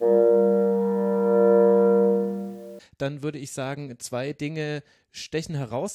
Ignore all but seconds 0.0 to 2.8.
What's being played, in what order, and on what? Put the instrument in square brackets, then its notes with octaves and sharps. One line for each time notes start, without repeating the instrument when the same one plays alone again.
[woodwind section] A#2 G3